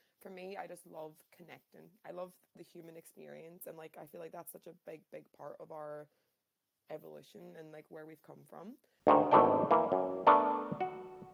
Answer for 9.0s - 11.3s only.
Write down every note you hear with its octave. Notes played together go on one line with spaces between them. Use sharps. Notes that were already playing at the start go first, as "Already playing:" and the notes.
D2 G#2 D#3
G#1 E2 B2 A3 D4 G5
E3 A#3
F#2
A3 B3 D4 A#4 D5
F#4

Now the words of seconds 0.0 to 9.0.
for me, I just love connecting. I love the human experience, and like I feel like that's such a big, big part of our evolution and like where we've come from.